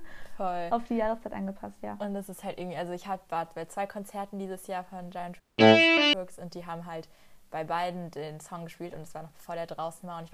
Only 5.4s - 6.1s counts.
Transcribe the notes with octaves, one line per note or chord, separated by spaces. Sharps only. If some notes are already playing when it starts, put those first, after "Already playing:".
A2 E4
D4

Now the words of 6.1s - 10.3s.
Rooks und die haben halt bei beiden den Song gespielt und es war noch bevor der draußen war und ich